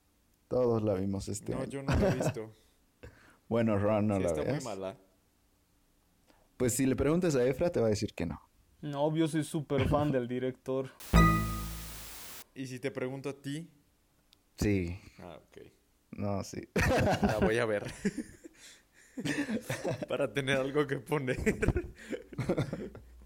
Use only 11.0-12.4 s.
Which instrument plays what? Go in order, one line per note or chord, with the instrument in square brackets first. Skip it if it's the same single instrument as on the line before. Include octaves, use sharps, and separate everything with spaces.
[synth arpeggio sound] A1 E3 D#6 B6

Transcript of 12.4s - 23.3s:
Y si te pregunto a ti... Sí, Ah, ok. no, sí. La voy a ver. Para tener algo que poner.